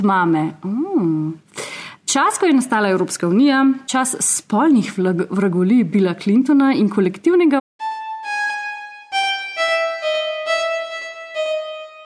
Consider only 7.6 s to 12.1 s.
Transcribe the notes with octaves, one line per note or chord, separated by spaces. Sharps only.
A5
G#5
G5
E5
D#5
E5
E5
D#5